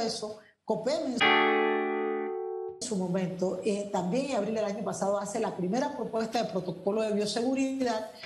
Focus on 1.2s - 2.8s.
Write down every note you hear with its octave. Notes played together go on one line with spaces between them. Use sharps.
A3 D4 F#4 G#4 A4 G5